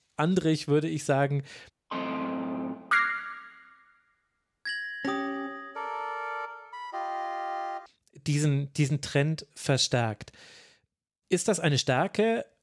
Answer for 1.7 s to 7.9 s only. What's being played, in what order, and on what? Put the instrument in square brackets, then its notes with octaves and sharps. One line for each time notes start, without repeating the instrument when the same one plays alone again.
[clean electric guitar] F#2 A2 C4 A4 D#5 C6
[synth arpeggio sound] D6 F6 F#6 G#6 A#6 C7
[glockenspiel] G#6 A#6 F#7
[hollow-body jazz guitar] C#4 G4 [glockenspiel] D#6 A#6
[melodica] A4 A#4 D5
B5
F4 G4 D#5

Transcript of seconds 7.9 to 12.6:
diesen, diesen Trend verstärkt. Ist das eine Stärke